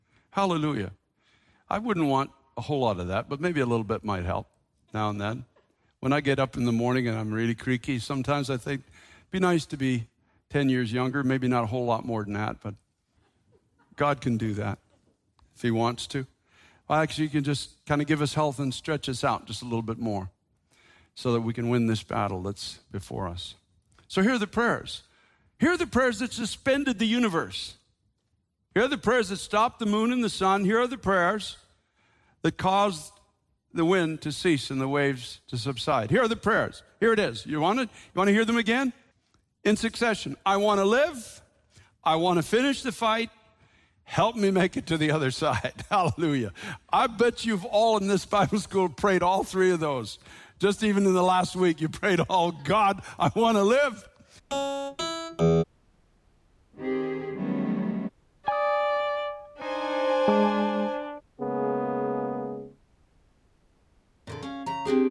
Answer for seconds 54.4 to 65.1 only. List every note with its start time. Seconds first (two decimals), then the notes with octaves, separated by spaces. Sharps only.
54.51 C#4
54.99 E4
55.39 E2
56.78 D#3 C4 G4 G#4
57.35 D#3 F#3 G3 A3 B3 C#4
58.48 D5 G#5 D#6
59.62 D4 D#4 C5 G#5
60.28 G#3 A5 D6
61.40 C#3 G#3 A#3 B3 G#4
64.27 A#2 D3 A4
64.43 C#4 F5
64.66 C#3 A#5
64.85 C4 D4 G4 G#4